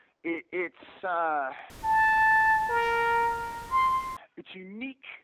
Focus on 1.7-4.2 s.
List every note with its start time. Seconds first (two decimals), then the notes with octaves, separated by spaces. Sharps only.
1.84 A5
2.69 A#4
3.70 C6